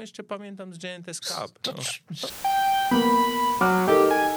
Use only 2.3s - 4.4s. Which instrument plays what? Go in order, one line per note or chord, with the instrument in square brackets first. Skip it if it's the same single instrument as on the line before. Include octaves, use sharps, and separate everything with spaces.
[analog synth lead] G5
[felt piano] A#3 B3 [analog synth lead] B5
[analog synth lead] F#3 [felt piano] D6 F6
[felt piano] D#4 A4 A#4 [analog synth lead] G4
[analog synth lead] G#5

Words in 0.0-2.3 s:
jeszcze pamiętam z JNTS Cup. To, No. z